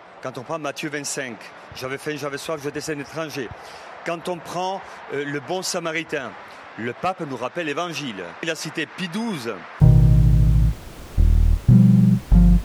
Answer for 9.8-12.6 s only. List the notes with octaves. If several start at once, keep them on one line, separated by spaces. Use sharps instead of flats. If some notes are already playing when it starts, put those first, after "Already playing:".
A1 B2 D#3
D#1
B2 F3 G3
G1 F3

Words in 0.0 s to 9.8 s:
Quand on prend Matthieu 25, j'avais faim, j'avais soif, je descends étranger. Quand on prend euh, le bon samaritain, le pape nous rappelle l'évangile. Il a cité Pie XII,